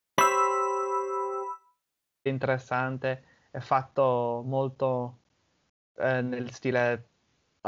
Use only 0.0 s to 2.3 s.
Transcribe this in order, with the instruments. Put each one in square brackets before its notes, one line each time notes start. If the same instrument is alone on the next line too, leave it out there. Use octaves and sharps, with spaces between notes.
[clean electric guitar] G4 C5 C#5 [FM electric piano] B5 E6